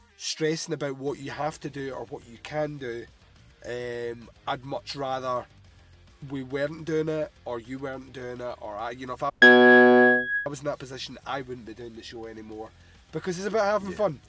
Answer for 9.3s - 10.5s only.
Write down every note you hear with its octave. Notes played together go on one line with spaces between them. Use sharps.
B2 G#6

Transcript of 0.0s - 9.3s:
stressing about what you have to do or what you can do, um, I'd much rather we weren't doing it or you weren't doing it or I, you know, if I